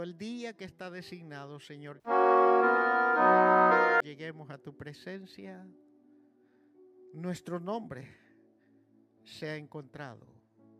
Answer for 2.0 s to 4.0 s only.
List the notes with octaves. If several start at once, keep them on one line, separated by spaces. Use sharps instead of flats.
A#3 C#4 F#4
B3 F4 A#4
F#3 B3 D#4
F4 A#4 F5